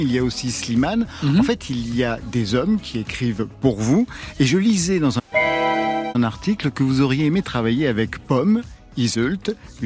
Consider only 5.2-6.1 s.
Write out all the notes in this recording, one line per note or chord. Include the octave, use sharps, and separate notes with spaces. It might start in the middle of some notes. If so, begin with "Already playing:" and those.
D2 E4 B4 D#5 G5 C7 C#7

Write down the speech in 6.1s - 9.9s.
un article que vous auriez aimé travailler avec Pomme, Isult,